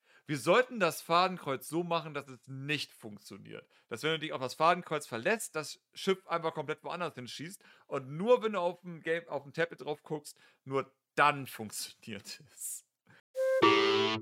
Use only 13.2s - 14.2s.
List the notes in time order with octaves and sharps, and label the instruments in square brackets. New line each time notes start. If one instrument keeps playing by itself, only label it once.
[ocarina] C5
[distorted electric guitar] A2 [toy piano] E4 G#4 [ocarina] G4